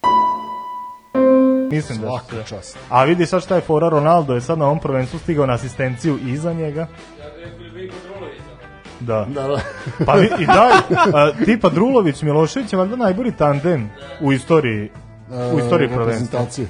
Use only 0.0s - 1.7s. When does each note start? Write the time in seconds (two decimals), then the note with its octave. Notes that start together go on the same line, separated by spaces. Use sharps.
0.04 B5
1.15 C4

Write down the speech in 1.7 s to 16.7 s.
mislim da Svaka čast. A vidi sad šta je fora Ronaldo je sad na ovom prvenstvu stigao na asistenciju iza njega. Da. Da, da. Pa vi, i daj, a, tipa Drulović Milošević je valjda najbolji tandem u istoriji u istoriji E, prvenstva.